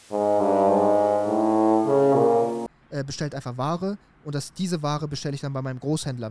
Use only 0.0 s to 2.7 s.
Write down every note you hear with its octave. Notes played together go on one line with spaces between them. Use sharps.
G#2
G2
G#2
A2
C#3
A#2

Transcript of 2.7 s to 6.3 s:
äh, bestellt einfach Ware und dass diese Ware bestelle ich dann bei meinem Großhändler.